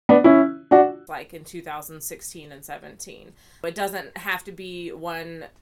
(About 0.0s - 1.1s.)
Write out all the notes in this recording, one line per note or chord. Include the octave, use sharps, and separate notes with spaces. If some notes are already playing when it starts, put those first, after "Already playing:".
B3 D4
C#4 E4
D4 F#4